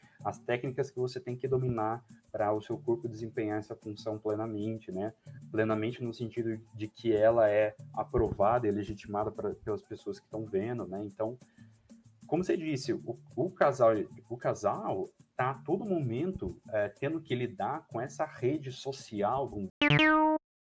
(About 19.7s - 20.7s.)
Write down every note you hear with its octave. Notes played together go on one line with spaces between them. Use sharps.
D4
D3
D#4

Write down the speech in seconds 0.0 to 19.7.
as técnicas que você tem que dominar para o seu corpo desempenhar essa função plenamente, né? Plenamente no sentido de que ela é aprovada e legitimada pra, pelas pessoas que estão vendo, né? Então, como você disse, o, o casal o casal está a todo momento é, tendo que lidar com essa rede social, vamos